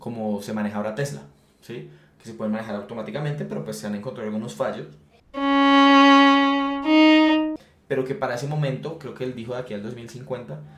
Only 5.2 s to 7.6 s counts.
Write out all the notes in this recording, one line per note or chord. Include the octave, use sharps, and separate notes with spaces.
C#4
D#4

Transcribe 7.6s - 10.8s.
pero que para ese momento, creo que él dijo de aquí al 2050,